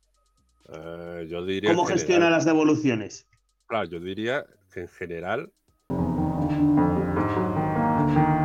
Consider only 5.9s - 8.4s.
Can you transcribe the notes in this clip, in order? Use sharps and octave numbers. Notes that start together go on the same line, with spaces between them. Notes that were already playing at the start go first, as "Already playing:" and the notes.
Already playing: F1 C3
E2
D#3
G1
D3
F2
G3
G#2
F#3
D#3
A#3
D2
D#3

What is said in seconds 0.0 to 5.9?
Eh, yo diría ¿Cómo gestiona las devoluciones? Claro, yo diría que en general